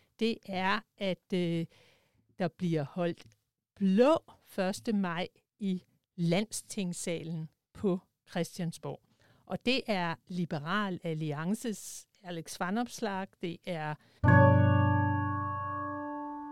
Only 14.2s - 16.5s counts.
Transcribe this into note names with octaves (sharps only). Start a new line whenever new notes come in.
G2 B2 F3 D4 C#5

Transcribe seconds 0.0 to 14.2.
det er, at øh, der bliver holdt blå 1. maj i landstingssalen på Christiansborg. Og det er Liberal Alliances Alex Vanopslag, det er